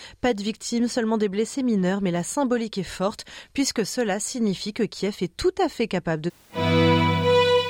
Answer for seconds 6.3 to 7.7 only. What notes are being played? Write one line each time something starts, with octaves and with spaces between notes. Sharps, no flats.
G2 E3 B3 E4 B4
B4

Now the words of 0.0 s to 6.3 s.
Pas de victimes, seulement des blessés mineurs, mais la symbolique est forte puisque cela signifie que Kiev est tout à fait capable de